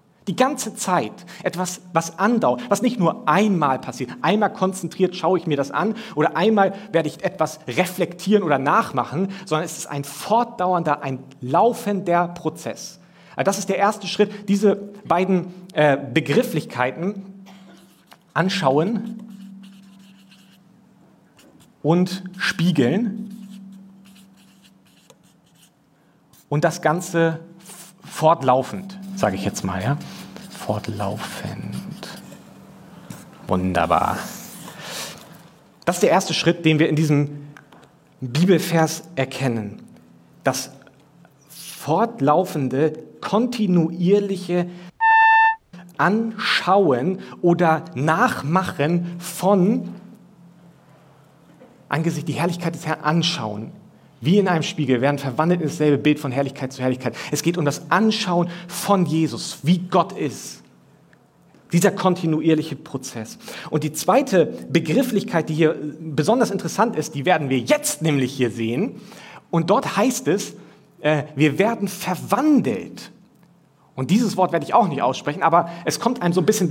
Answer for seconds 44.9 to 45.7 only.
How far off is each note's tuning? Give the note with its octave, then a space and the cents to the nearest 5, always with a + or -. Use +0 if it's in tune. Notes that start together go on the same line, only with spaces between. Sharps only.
A5 +20